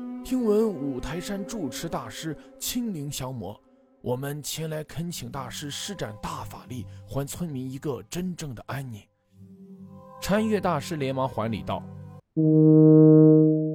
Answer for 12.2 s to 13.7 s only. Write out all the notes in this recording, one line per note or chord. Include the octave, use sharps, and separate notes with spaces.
D#3